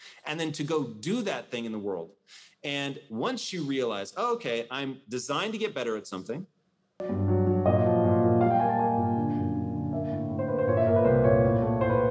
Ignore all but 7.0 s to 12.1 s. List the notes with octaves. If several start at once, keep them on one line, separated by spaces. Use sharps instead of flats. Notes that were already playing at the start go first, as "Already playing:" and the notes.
Already playing: F#3 D5
G2
F#3
F#3
A#2 D#5
F3
A#2
A#2
G3 F5
G5
A#3 G#5
A5
A#3 G#5
A#2
D3
F#2
D3
D3
A#3 E5
A2
A2
C5
A#3 B4
C5
A#2 C#5
E5
A#2 A#4
B4
C2 C5
A#2 C#5
A2
A3
A2 C5
B4